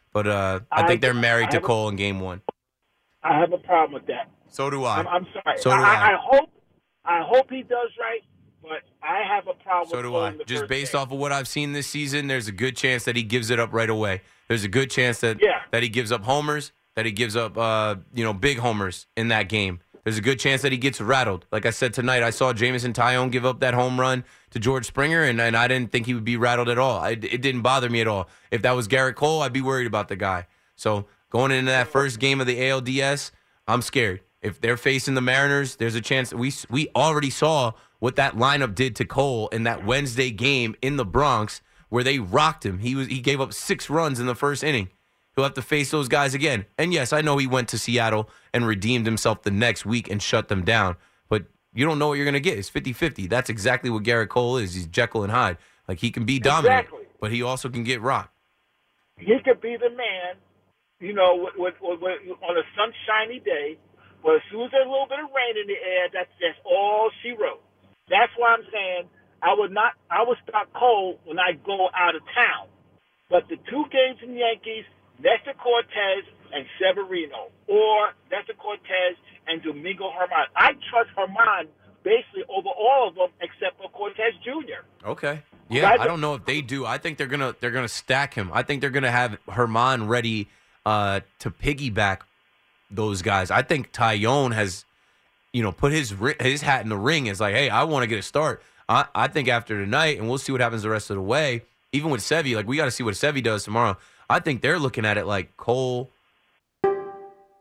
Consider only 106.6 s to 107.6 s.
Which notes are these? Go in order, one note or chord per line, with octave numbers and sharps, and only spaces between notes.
G4